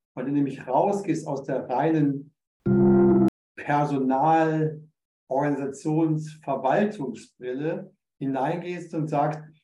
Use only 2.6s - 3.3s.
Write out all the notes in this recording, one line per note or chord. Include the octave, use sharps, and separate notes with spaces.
C3 G3 F4
E4